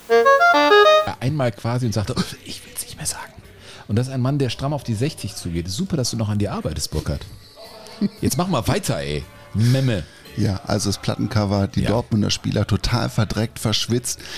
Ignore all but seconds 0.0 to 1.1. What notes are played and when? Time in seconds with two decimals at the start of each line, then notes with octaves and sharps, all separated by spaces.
0.11 A#3
0.25 C#5
0.40 F5
0.54 D4
0.70 G#4
0.85 D#5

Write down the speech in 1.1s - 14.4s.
er einmal quasi und sagte, ich will es nicht mehr sagen. Und das ist ein Mann, der stramm auf die 60 zugeht. Super, dass du noch an dir arbeitest, Burkhard. Jetzt mach mal weiter, ey. Memme. Ja, also das Plattencover, die Ja. Dortmunder Spieler total verdreckt, verschwitzt.